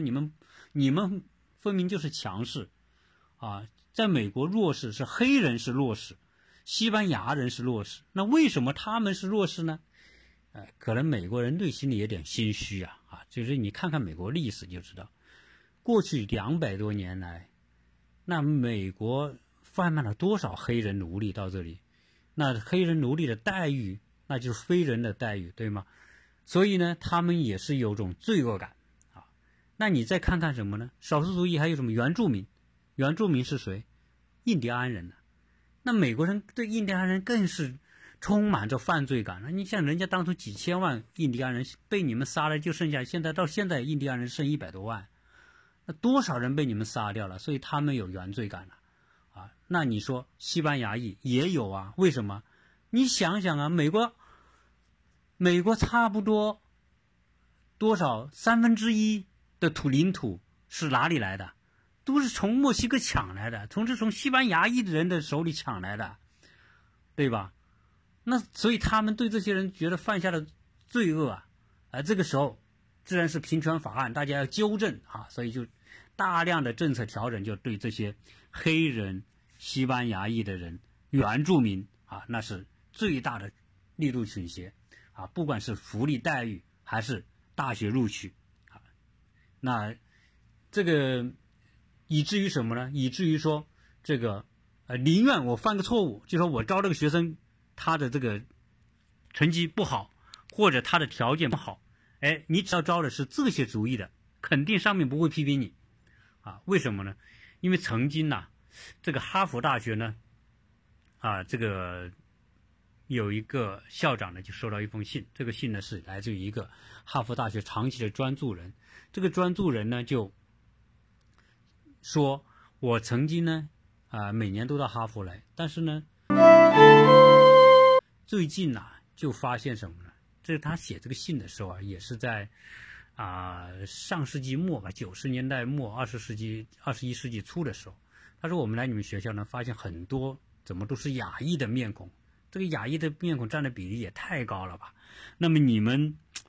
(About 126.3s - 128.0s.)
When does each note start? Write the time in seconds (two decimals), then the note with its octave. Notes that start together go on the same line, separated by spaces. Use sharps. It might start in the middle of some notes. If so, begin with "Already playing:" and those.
Already playing: C3 G3 D4
126.38 E4 E5
126.73 D3 A3 E4 A4 A5
127.08 C5 C6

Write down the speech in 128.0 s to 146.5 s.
最近呐就发现什么呢？这他写这个信的时候啊，也是在啊上世纪末吧，九十年代末，二十世纪二十一世纪初的时候。他说我们来你们学校呢，发现很多怎么都是亚裔的面孔。”这个亚裔的面孔占的比例也太高了吧？那么你们，